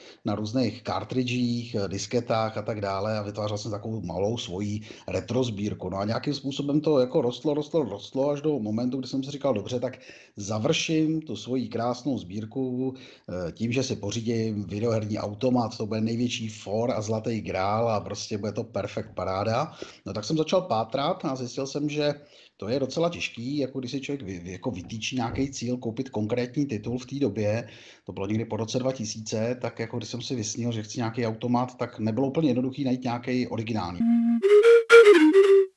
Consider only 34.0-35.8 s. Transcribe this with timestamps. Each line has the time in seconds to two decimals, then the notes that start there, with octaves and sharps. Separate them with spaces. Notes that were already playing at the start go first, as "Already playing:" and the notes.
Already playing: A#3
34.42 G4
34.48 G#4
34.63 A#4
34.91 A#4
35.04 G#4
35.14 F4
35.19 D#4
35.33 G4
35.43 G#4
35.47 G4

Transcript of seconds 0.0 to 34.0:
na různých kartridžích, disketách a tak dále a vytvářel jsem takovou malou svoji retro sbírku. No a nějakým způsobem to jako rostlo, rostlo, rostlo až do momentu, kdy jsem si říkal, dobře, tak završím tu svoji krásnou sbírku eh, tím, že si pořídím videoherní automat, to bude největší for a zlatý grál a prostě bude to perfekt paráda. No tak jsem začal pátrat a zjistil jsem, že to je docela těžký, jako když si člověk vy, jako vytýčí nějaký cíl, koupit konkrétní titul v té době, to bylo někdy po roce 2000, tak jako když jsem si vysnil, že chci nějaký automat, tak nebylo úplně jednoduchý najít nějaký originální.